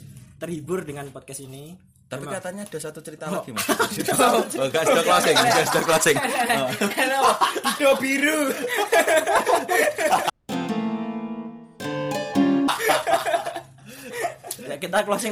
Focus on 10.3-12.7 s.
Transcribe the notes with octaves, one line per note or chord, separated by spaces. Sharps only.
C3 F3 B3 C4
E3 A3 A#3
D3 B3 C5
D5 G#5
D#3 G3 C#4 F4 G4